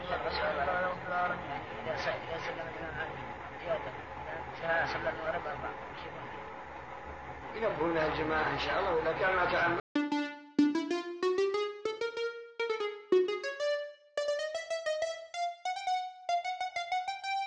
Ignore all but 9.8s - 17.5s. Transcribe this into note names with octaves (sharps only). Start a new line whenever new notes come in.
D4
D4
D4
E4
F4
F#4
G4
G#4
A4
A#4
A#4
A#4
A4
G#4
F#4
G#4
C#5
D5
D5
D5
D#5
E5
E5
D#5
E5
F5
F#5
G5
F#5
F5
F#5
F#5
F5
F#5
G5
G5